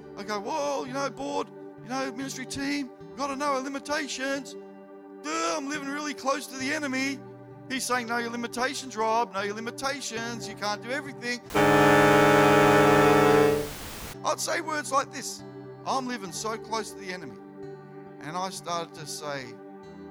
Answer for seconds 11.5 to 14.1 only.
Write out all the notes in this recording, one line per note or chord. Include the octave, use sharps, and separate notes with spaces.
G#2 D3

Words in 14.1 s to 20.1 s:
I'd say words like this I'm living so close to the enemy. And I started to say,